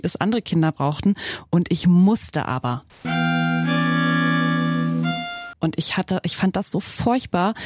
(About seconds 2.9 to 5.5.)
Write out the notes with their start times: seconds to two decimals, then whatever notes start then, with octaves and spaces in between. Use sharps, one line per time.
3.05 E3 B3 F5 G5
3.64 C#4 D5
5.03 F5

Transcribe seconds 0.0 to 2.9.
es andere Kinder brauchten. Und ich musste aber.